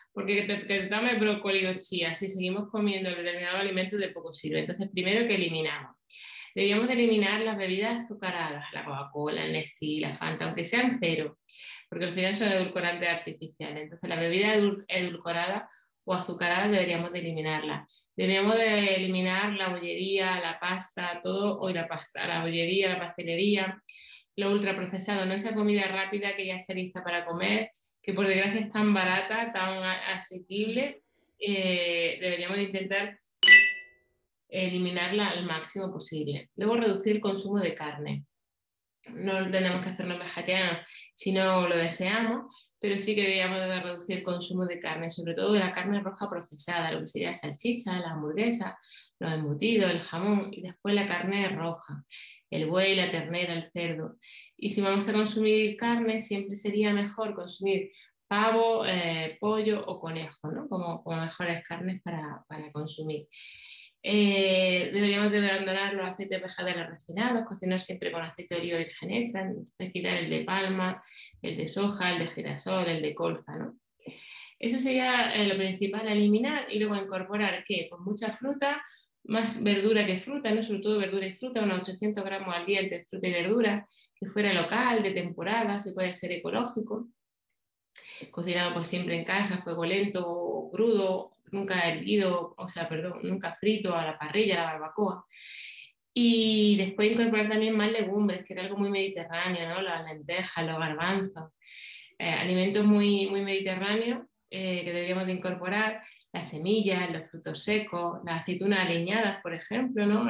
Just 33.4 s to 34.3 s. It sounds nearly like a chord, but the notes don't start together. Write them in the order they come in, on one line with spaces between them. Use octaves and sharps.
F#7 B6 E7